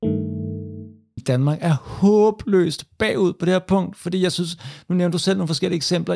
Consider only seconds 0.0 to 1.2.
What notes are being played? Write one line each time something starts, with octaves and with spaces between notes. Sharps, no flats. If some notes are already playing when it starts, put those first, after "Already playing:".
G2 D#3 A3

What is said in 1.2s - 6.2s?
Danmark er håbløst bagud på det her punkt, fordi jeg synes, nu nævnte du selv nogle forskellige eksempler.